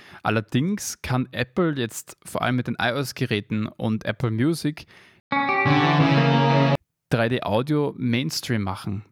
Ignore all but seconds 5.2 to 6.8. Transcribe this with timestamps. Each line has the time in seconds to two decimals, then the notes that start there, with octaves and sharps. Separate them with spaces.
5.32 C#4
5.49 G4
5.66 D3 C#4
5.83 E3
6.00 C#3 E3
6.17 A#3
6.34 A#3
6.50 E3